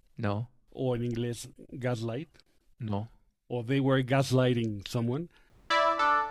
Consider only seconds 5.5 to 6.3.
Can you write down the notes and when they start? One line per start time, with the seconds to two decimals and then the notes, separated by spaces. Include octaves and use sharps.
5.70 E4 D5 E5
5.99 D4 A4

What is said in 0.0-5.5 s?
No. O en inglés gaslight. No. O they were gaslighting someone.